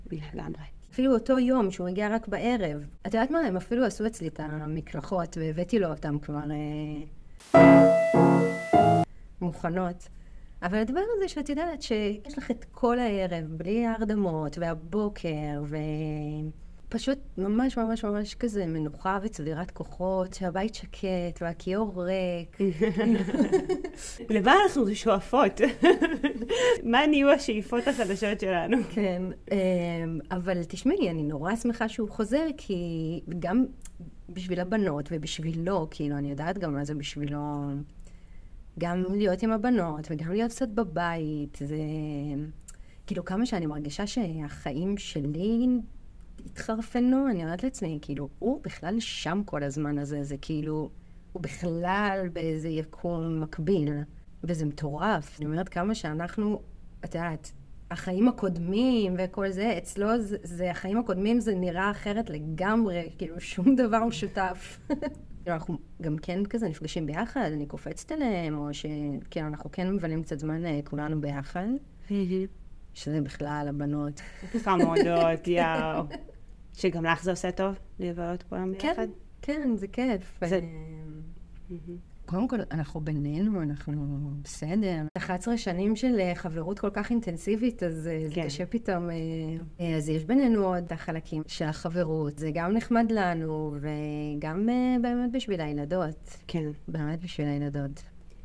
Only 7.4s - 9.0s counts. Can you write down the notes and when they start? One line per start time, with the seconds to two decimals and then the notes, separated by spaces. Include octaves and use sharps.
7.54 C#3 F3 A#3 C#4 E5
8.14 C#3 F3 A#3 C#4
8.73 A2 E3 G#3 F5